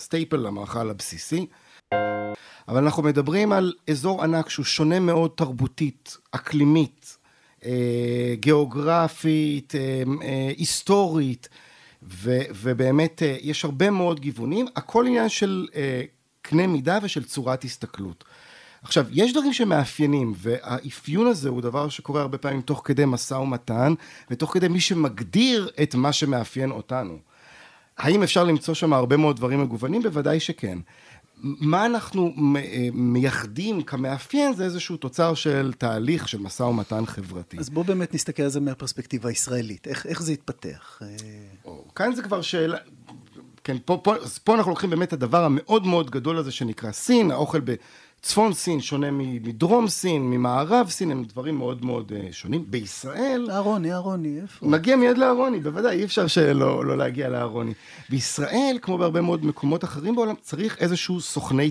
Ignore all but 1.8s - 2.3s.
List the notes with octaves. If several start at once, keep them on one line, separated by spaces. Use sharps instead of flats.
G#2 C5 F5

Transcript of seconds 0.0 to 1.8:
staple, המאכל הבסיסי.